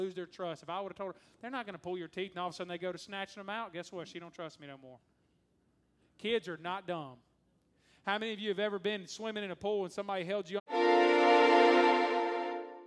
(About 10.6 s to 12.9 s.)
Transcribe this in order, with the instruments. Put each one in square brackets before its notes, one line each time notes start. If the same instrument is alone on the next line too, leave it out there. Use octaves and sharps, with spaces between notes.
[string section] C4 D4 F4 A4 A#4 F5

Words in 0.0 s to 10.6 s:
lose their trust. If I would have told her, they're not going to pull your teeth and all of a sudden they go to snatching them out, guess what? She don't trust me no more. Kids are not dumb. How many of you have ever been swimming in a pool and somebody held you